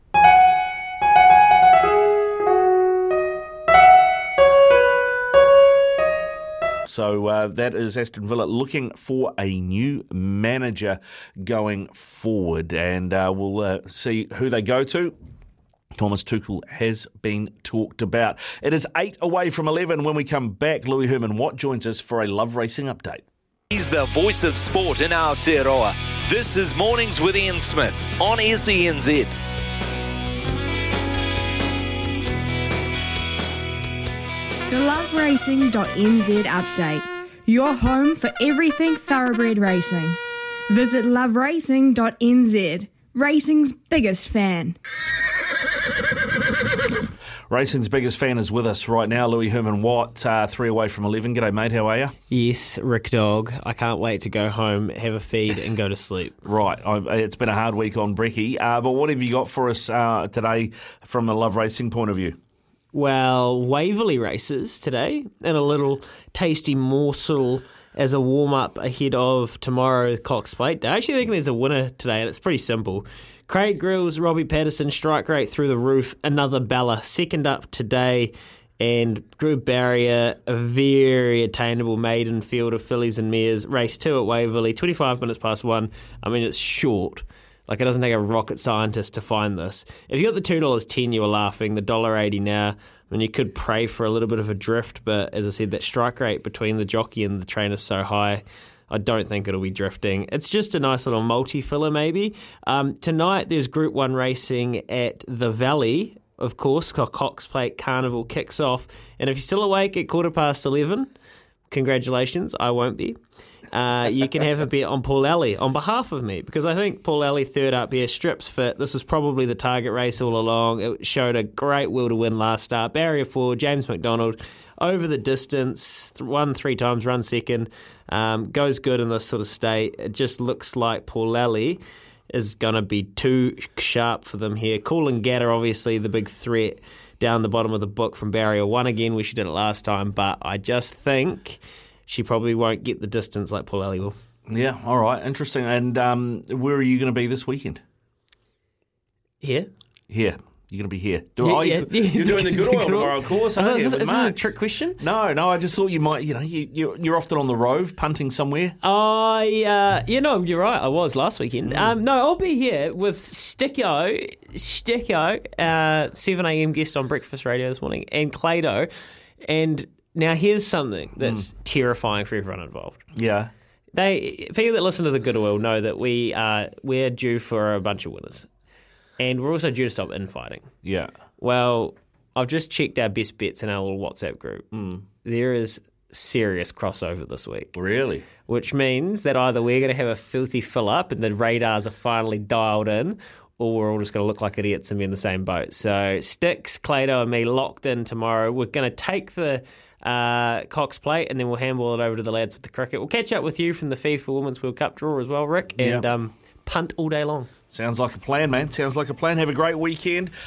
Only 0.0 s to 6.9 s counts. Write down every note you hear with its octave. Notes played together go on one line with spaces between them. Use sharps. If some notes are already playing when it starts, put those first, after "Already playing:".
G#5
F#5
G#5
F#5
G#5
F#5
F#5
E5
G#4
G#4
F#4
D#5
E5
F#5
C#5
B4
C#5
D#5
E5